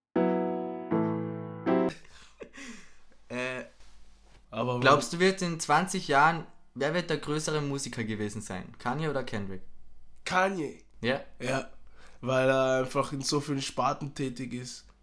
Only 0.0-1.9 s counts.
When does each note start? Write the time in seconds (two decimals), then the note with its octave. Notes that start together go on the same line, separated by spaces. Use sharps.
0.16 F#3 B3 E4
0.91 A2 E3 A3
1.66 F#3 C4 E4 G4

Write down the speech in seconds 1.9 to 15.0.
Äh, Aber glaubst du, wird in 20 Jahren, wer wird der größere Musiker gewesen sein? Kanye oder Kendrick? Kanye. Ja? Ja, weil er einfach in so vielen Sparten tätig ist.